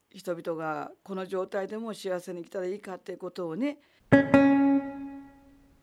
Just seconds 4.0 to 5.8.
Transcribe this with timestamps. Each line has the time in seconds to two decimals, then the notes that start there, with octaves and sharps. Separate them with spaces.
4.13 C#4
4.34 C#4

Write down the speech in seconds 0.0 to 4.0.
人々がこの状態でも幸せに生きたらいいかっていうことをね